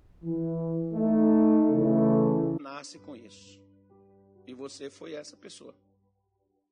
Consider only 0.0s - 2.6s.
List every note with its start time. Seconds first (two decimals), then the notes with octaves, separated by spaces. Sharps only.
0.23 E3
0.92 A3 D#4
1.69 C#3 E3 A3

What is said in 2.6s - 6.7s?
nasce com isso. E você foi essa pessoa.